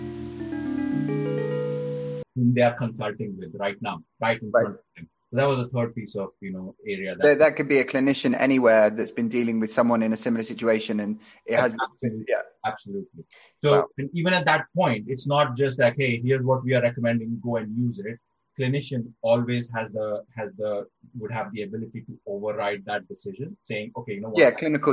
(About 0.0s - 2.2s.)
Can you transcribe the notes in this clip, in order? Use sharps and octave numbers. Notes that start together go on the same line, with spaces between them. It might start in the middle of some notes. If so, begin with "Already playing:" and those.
Already playing: E2 B2 A3 D4 F4
E4
D4
C4
D4
D3 G#3 C4 D4 E4
G#4
B4
A4
B4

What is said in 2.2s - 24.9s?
whom they are consulting with right now, right in Right. front of them. So that was the third piece of you know area that That, that could be a clinician anywhere that's been dealing with someone in a similar situation and it has absolutely, yeah. absolutely. So Wow. and even at that point, it's not just like, hey, here's what we are recommending, go and use it. Clinician always has the has the would have the ability to override that decision, saying, okay, you know what, yeah, clinical